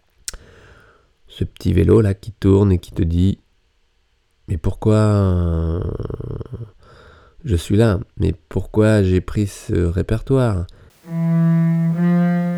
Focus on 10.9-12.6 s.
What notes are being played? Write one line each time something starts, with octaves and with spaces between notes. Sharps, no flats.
E3
F3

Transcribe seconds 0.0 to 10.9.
ce petit vélo là qui tourne et qui te dit mais pourquoi je suis là? Mais pourquoi j'ai pris ce répertoire?